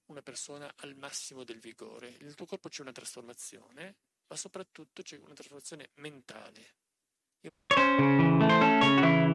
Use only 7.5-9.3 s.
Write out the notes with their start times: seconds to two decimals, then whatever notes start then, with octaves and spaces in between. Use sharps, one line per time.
7.71 C#5
7.77 C#4 C5
7.99 C#3
8.19 E3
8.41 A3
8.50 C5
8.61 C#4 A4
8.81 C#3 C#5
8.98 F#4
9.03 E3 E4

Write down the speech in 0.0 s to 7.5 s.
una persona al massimo del vigore. Nel tuo corpo c'è una trasformazione, ma soprattutto c'è una trasformazione mentale. Io